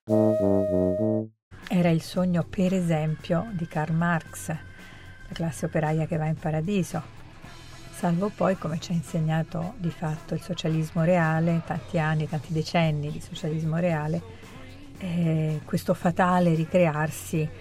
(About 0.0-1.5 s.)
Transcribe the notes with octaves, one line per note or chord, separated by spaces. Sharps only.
A2 D#5
G2
F#2
A2